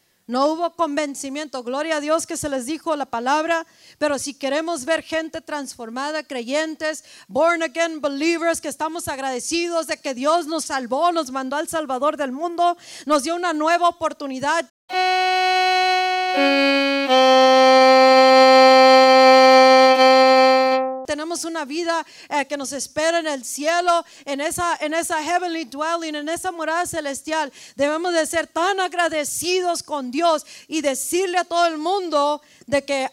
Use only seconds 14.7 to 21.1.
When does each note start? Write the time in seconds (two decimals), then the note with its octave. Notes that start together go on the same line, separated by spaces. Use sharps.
14.92 F#4
16.36 C#4
17.08 C4
19.97 C4